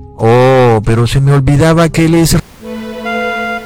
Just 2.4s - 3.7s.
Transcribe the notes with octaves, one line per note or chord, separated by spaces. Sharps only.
A3 B4
F5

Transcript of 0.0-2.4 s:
Oh, pero se me olvidaba que él es